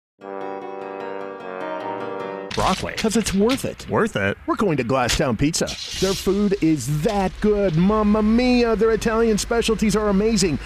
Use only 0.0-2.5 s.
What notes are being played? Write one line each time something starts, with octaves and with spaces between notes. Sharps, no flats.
G2 A#3
F#4
G2 F#4
A#3
A#3
A#3
F#2 A#3
D#4
G2 A#2
A#3
F#3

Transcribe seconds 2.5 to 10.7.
Brockway? Because it's worth it. Worth it? We're going to Glasstown Pizza. Their food is that good. Mamma mia, their Italian specialties are amazing.